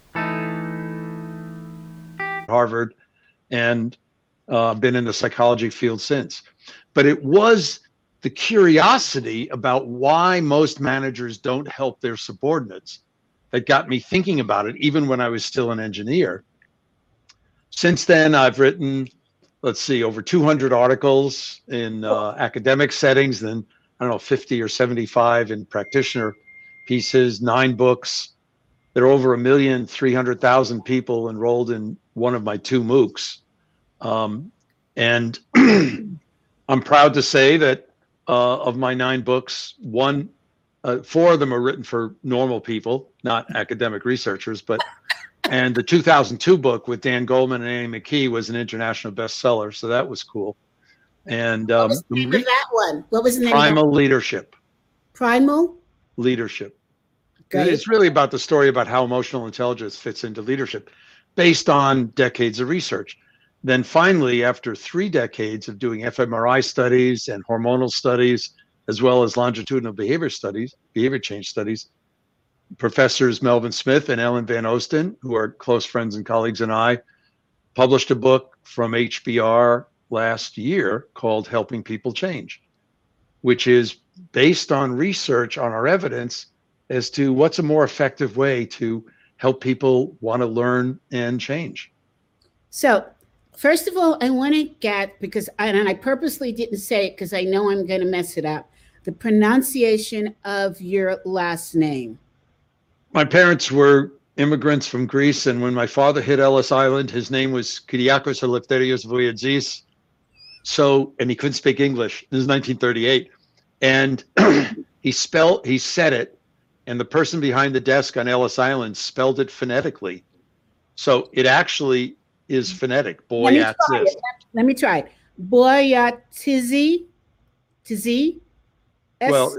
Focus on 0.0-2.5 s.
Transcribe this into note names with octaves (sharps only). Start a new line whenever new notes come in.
E3 A3 D#4 A4
G4